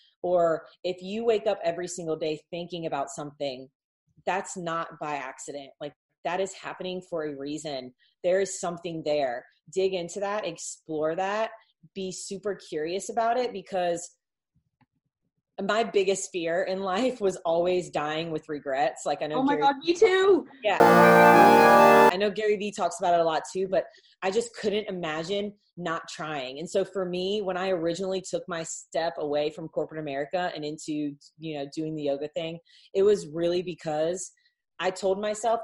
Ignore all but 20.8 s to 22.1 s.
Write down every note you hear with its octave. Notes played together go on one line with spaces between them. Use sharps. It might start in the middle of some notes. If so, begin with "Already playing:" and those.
Already playing: A#2 F3 A#3 D4
G5
A5
D#3 G3 A#3 D4 G#5
A5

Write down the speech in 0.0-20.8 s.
or if you wake up every single day thinking about something that's not by accident. Like that is happening for a reason. There is something there. Dig into that explore that be super curious about it because my biggest fear in life was always dying with regrets. Like I know. Oh my Gary, god, me too. Yeah,